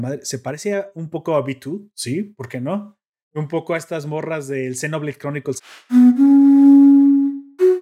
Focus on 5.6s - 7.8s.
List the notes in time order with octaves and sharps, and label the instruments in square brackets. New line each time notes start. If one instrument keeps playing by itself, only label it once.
[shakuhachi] B3
C#4
F#4